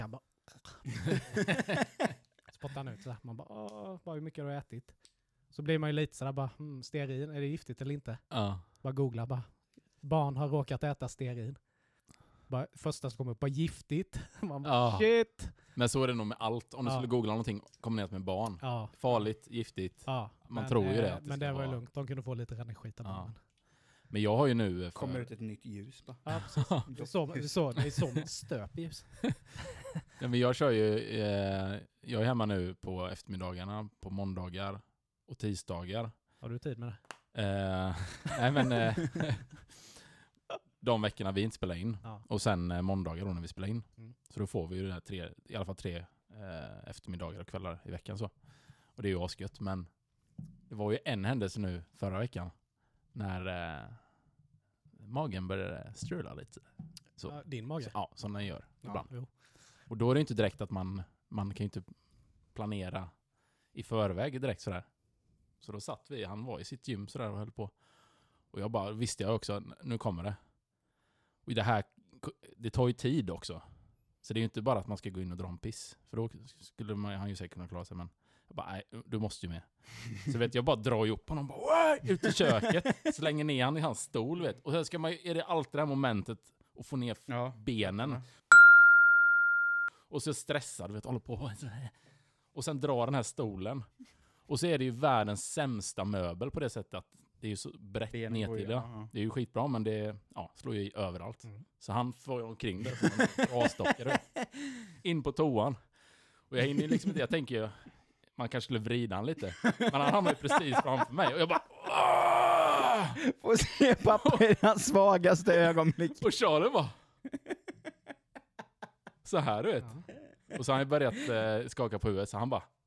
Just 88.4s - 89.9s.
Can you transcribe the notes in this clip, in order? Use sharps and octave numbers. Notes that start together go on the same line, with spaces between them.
F6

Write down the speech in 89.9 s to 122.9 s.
Och så stressad, vet, håller på. Och sen drar den här stolen. Och så är det ju världens sämsta möbel på det sättet att det är ju så brett Benen ner går ju- till. Ja. ja. Det är ju skitbra men det ja, slår ju i överallt. Mm. Så han får omkring där som en avstockare. In på toan. Och jag hinner liksom inte, jag tänker ju, man kanske skulle vrida han lite. Men han hamnar ju precis framför mig och jag bara "Åh!" Får se pappa i hans svagaste ögonblick. Och Charlie bara Så här du vet. Och så har han ju börjat eh, skaka på huvudet så han bara